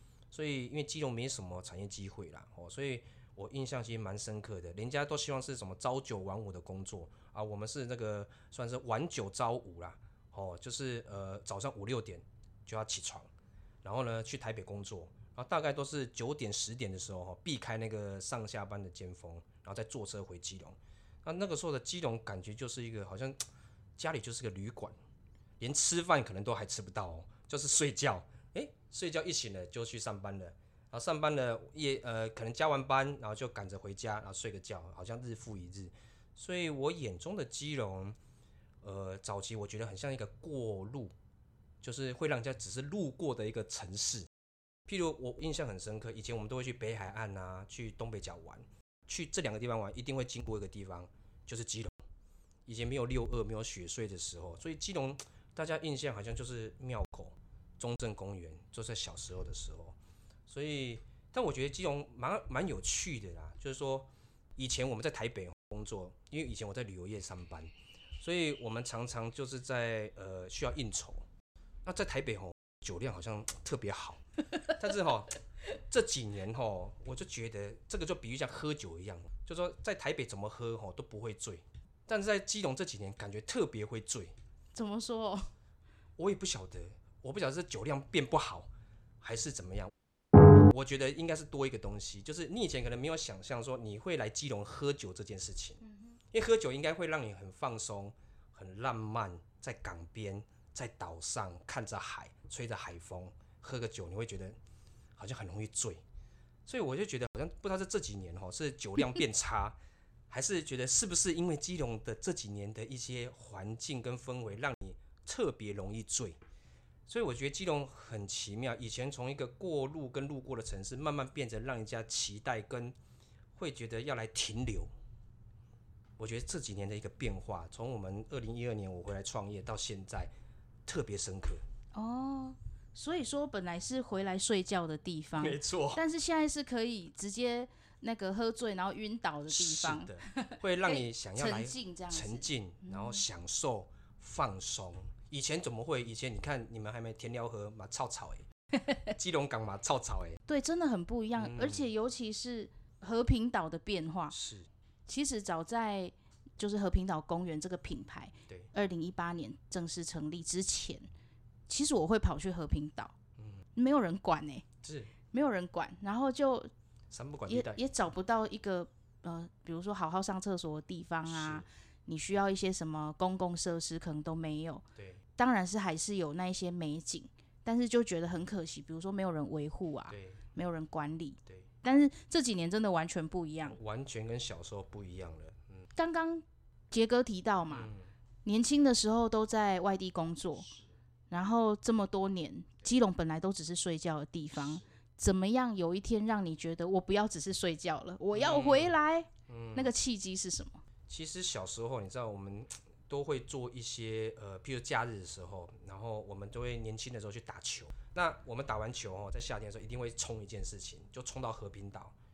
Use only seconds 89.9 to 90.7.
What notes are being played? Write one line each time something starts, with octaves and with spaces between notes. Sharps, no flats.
G2 D3 G#3